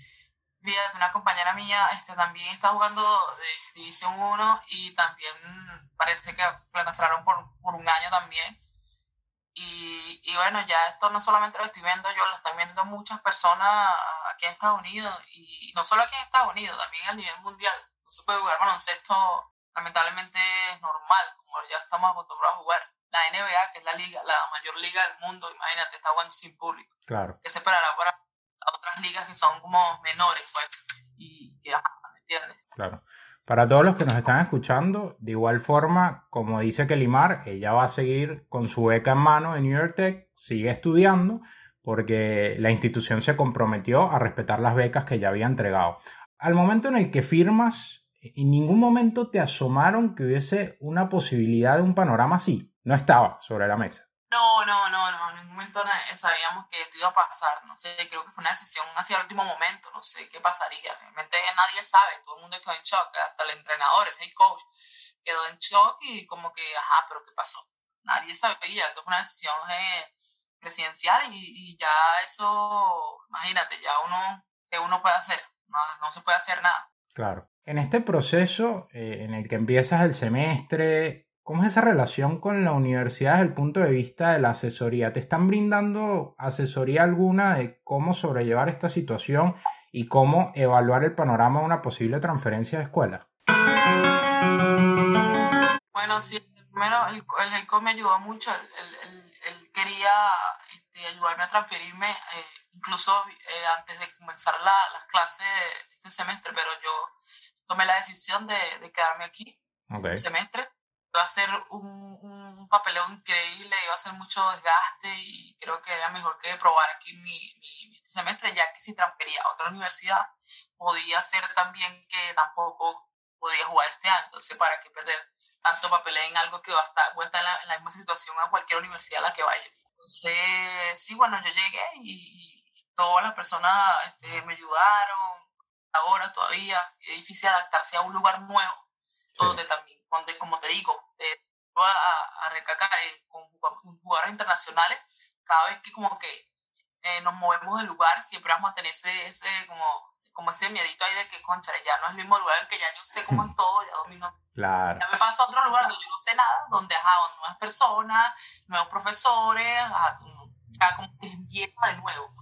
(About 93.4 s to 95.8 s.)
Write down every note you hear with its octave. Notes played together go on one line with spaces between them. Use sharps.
A3 B4
C#4
C5
F#3
C#4 C#5
C#4
F#3
F#3
F#3
F#3
A3
C#4
C#4
C5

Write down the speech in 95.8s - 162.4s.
Bueno, sí, primero el, el me ayudó mucho, él, quería este, ayudarme a transferirme, eh, incluso eh, antes de comenzar las clases de este semestre, pero yo tomé la decisión de, quedarme aquí okay. este semestre. Iba a ser un, papeleo increíble, iba a ser mucho desgaste y creo que era mejor que probar aquí mi, mi, este semestre, ya que si transfería a otra universidad, podía ser también que tampoco podría jugar este año. Entonces, ¿para qué perder tanto papel en algo que va a estar, voy a estar en la, misma situación a cualquier universidad a la que vaya. Entonces, sí, bueno, yo llegué y, todas las personas este, me ayudaron, ahora todavía, es difícil adaptarse a un lugar nuevo, donde también, donde, como te digo, eh, a, a recacar eh, con, jugadores internacionales, cada vez que como que eh, nos movemos del lugar, siempre vamos a tener ese, ese, como, como ese miedito ahí de que, concha, ya no es el mismo lugar en que ya yo sé cómo es todo, ya domino. Claro. Ya me paso a otro lugar donde yo no sé nada, donde, ajá, nuevas personas, nuevos profesores, ajá, ya como que empieza de nuevo.